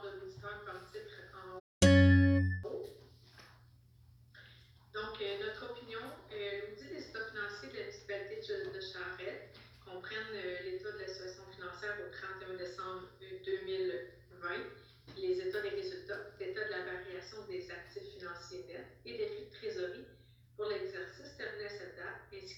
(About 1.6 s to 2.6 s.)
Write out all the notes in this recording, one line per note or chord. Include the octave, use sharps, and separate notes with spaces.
F#2 C#4 C#5 A6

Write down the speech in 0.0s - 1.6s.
de l'auditeur comme titre en